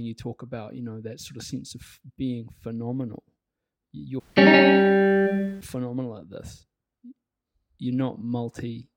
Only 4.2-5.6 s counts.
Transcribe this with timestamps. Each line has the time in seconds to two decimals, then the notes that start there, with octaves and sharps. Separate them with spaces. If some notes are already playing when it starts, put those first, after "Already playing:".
4.38 G3 C#4
4.47 D#4
4.54 C#4